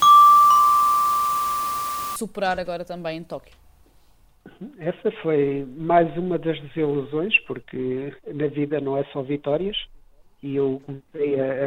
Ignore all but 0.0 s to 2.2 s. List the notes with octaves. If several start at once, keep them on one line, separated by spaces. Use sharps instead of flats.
D6
C6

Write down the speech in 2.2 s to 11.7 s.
superar agora também em Tóquio. Essa foi mais uma das desilusões, porque na vida não é só vitórias, e eu comecei a,